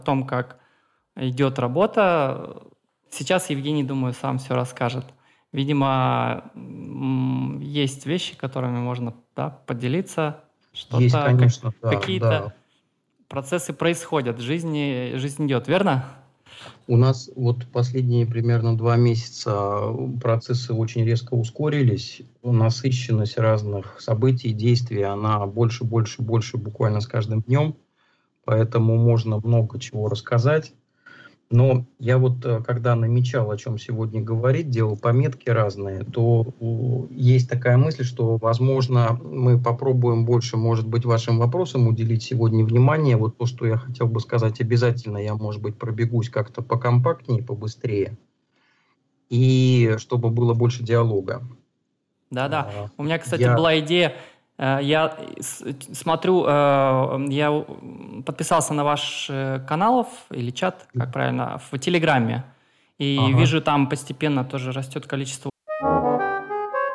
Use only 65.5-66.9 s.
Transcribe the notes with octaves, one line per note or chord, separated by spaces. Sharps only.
D#5
E2 D#3 C#4
D3 B3
G4 G5
G#4
C5 C#5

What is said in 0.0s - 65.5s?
том, как идет работа. Сейчас Евгений, думаю, сам все расскажет. Видимо, есть вещи, которыми можно да, поделиться, что-то, Есть, конечно, да, какие-то да. процессы происходят, жизнь, жизнь идет, верно? У нас вот последние примерно два месяца процессы очень резко ускорились, насыщенность разных событий, действий, она больше, больше, больше буквально с каждым днем, поэтому можно много чего рассказать. Но я вот, э, когда намечал, о чем сегодня говорить, делал пометки разные, то есть такая мысль, что, возможно, мы попробуем больше, может быть, вашим вопросам уделить сегодня внимание. Вот то, что я хотел бы сказать, обязательно я, может быть, пробегусь как-то покомпактнее, побыстрее, и чтобы было больше диалога. Да-да. А, У меня, кстати, я... была идея я смотрю, э, я подписался на ваш э, канал или чат, как правильно, в Телеграме. И ага. вижу, там постепенно тоже растет количество